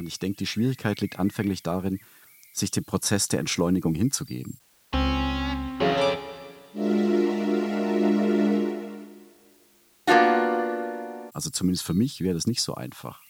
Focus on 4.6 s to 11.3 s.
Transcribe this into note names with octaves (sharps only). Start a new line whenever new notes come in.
C#2 C4 C#4
F2 C#3 E3 F#3 F#4
A4 D5 D6
G#3 D4 F4 F#4 A#4 E5
A#3 B3 D4 F4 F#4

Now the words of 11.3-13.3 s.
Also zumindest für mich wäre das nicht so einfach.